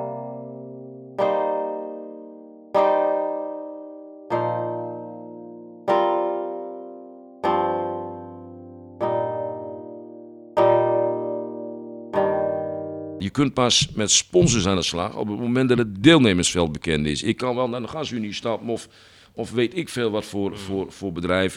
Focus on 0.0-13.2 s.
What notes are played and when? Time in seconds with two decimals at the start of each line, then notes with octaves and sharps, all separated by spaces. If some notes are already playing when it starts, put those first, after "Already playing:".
Already playing: C3 G3 A#3
1.18 G3 A#3 D#4 C5
2.74 G3 D#4 G4 C5
4.30 A#2 F3 D#4 C5
5.88 G3 C4 F4 A#4
7.44 G2 F3 C4
9.01 A#2 G3 D#4
10.57 A#2 G3 D#4
12.13 G2 D#3 G3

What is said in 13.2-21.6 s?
Je kunt pas met sponsors aan de slag op het moment dat het deelnemersveld bekend is. Ik kan wel naar de gasunie stappen of, of weet ik veel wat voor, voor, voor bedrijf.